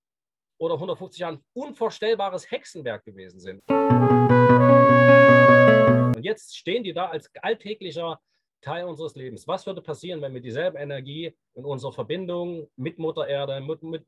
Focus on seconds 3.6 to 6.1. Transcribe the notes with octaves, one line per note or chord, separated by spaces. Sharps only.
C#4 A4
B2
G#4
B2
B2 B4
B2
C#5
C#4
B2
C#4
B2
B2
A3
B2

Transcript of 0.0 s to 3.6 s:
oder 150 Jahren unvorstellbares Hexenwerk gewesen sind.